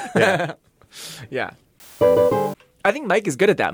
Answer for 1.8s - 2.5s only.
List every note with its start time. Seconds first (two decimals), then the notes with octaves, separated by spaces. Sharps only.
2.01 F2 B4 D5
2.16 B4 D5
2.31 D3 G3 G#4 C5